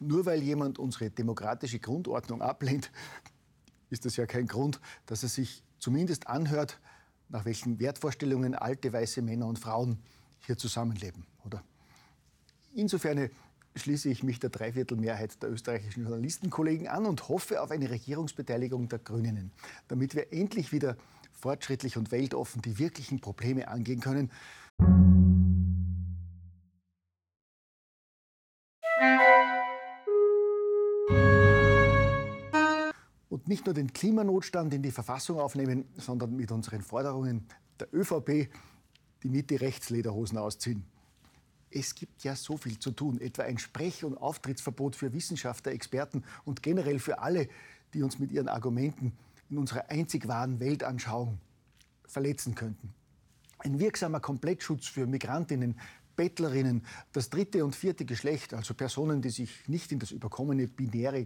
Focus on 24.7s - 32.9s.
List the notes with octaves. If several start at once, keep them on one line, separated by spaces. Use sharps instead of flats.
F2 F3 F#3
E5
C4
C5 F#5 B5
G#4
D1 G2 C4 C#5
G#1 G#2 C#3
D#4